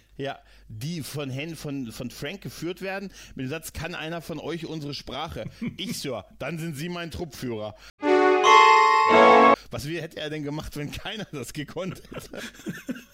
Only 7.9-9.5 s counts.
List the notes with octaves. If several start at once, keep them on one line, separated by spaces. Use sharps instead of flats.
D4 F#4 G#4
A4 C6 C#6 A#6 C7 D#7
A#3 B3 C#4 E4 A4 C#5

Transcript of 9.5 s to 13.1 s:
Was hätte er denn gemacht, wenn keiner das gekonnt hätte?